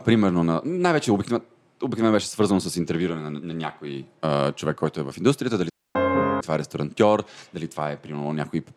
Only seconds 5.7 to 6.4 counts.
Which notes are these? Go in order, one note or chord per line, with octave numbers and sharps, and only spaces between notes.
F#2 C5
C#3 G#3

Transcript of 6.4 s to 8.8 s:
това е ресторантьор, дали това е, примерно, някой,